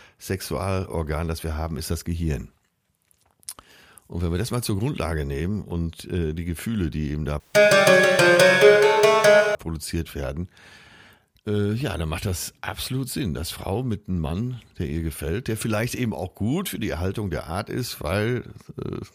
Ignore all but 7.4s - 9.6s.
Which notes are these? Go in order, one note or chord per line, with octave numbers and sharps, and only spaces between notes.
G#3
G3
F#3
G3
F3
F#3
G#3
A3
A3
G#3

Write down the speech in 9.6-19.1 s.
produziert werden, äh, ja, dann macht das absolut Sinn, dass Frau mit einem Mann, der ihr gefällt, der vielleicht eben auch gut für die Erhaltung der Art ist, weil äh,